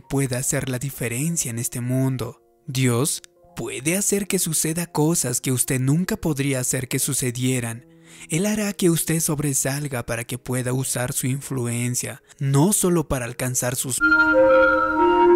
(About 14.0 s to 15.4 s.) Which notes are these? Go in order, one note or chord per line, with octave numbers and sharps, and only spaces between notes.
D#4 F6
F6
C5
E6
F6
D#4 E6
F4 A#5